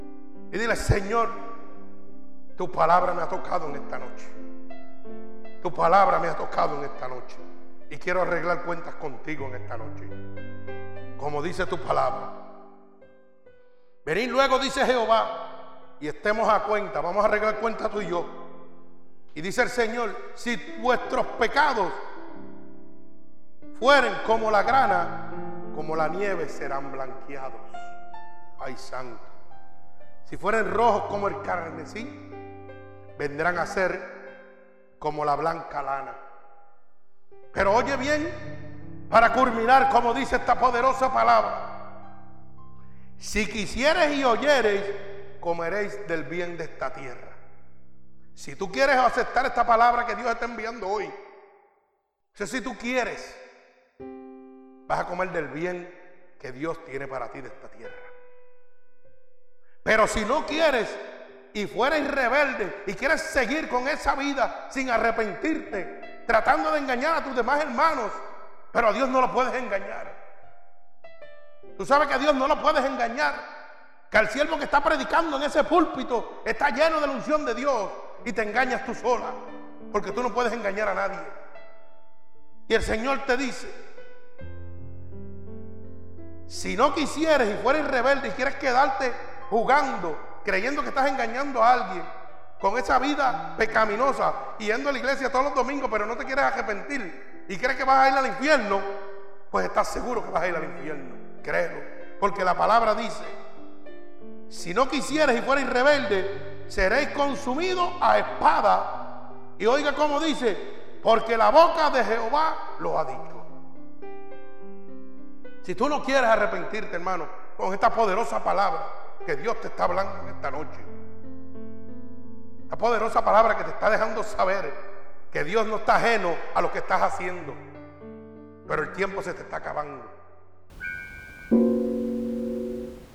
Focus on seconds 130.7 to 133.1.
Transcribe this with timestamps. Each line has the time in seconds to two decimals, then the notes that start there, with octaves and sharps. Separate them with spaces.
130.80 F#6 G6 C#7 D7
131.51 A#3 C#4 F4 F#4 B4 C5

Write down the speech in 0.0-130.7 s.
Y dile, Señor, tu palabra me ha tocado en esta noche. Tu palabra me ha tocado en esta noche. Y quiero arreglar cuentas contigo en esta noche. Como dice tu palabra. Venid luego, dice Jehová, y estemos a cuenta, vamos a arreglar cuenta tú y yo. Y dice el Señor, si vuestros pecados fueren como la grana, como la nieve serán blanqueados. Ay, santo. Si fueren rojos como el carmesí, vendrán a ser como la blanca lana. Pero oye bien, para culminar, como dice esta poderosa palabra, si quisieres y oyereis, comeréis del bien de esta tierra. Si tú quieres aceptar esta palabra que Dios está enviando hoy, si tú quieres, vas a comer del bien que Dios tiene para ti de esta tierra. Pero si no quieres y fueres rebelde y quieres seguir con esa vida sin arrepentirte, tratando de engañar a tus demás hermanos, pero a Dios no lo puedes engañar. Tú sabes que a Dios no lo puedes engañar. Que al siervo que está predicando en ese púlpito está lleno de la unción de Dios y te engañas tú sola. Porque tú no puedes engañar a nadie. Y el Señor te dice, si no quisieres y fueres rebelde y quieres quedarte jugando, creyendo que estás engañando a alguien con esa vida pecaminosa, yendo a la iglesia todos los domingos, pero no te quieres arrepentir y crees que vas a ir al infierno, pues estás seguro que vas a ir al infierno. Créelo. Porque la palabra dice, si no quisieres y fueres rebelde, seréis consumidos a espada. Y oiga cómo dice, porque la boca de Jehová lo ha dicho. Si tú no quieres arrepentirte, hermano, con esta poderosa palabra que Dios te está hablando en esta noche, esta poderosa palabra que te está dejando saber que Dios no está ajeno a lo que estás haciendo, pero el tiempo se te está acabando.